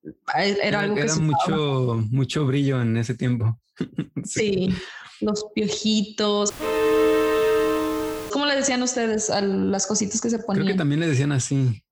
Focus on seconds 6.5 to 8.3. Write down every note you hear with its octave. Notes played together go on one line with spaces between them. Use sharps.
D#4 A4 C5